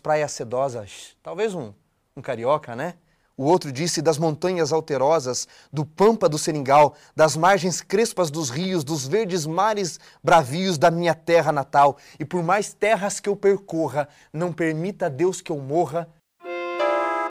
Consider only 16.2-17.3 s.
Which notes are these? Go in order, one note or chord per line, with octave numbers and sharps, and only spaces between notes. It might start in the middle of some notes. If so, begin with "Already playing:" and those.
F4 C5
E4 G#4 D5 G#6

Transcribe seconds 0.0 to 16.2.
praias sedosas. Talvez um, um carioca, né? O outro disse das montanhas alterosas, do pampa do seringal, das margens crespas dos rios, dos verdes mares bravios da minha terra natal. E por mais terras que eu percorra, não permita Deus que eu morra